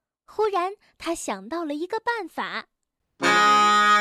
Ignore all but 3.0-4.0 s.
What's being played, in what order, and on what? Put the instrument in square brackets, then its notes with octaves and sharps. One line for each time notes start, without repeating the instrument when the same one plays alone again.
[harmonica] C#3 F3 G#3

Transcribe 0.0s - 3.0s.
忽然，他想到了一个办法，